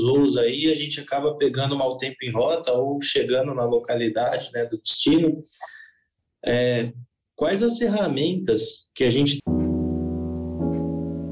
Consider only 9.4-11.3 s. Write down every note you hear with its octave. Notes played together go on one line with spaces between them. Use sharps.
E2 D#3 F#3 B3
E3 A#3 C#4 G#4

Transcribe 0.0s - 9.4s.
voos aí, a gente acaba pegando mau tempo em rota ou chegando na localidade né, do destino. É, quais as ferramentas que a gente